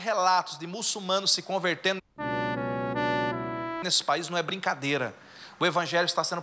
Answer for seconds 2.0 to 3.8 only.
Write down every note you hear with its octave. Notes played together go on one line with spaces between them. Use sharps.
C#2 B2 F#3 B3 D4
C#4
D4
E4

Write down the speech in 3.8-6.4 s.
nesse país não é brincadeira. O Evangelho está sendo